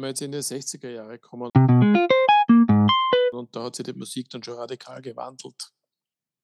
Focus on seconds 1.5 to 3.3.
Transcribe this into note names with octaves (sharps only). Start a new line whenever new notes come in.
C3
B2
G#3
F4
C5
G#5
A#3
G#2
C6
B4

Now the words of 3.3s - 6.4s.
und da hat sich die Musik dann schon radikal gewandelt.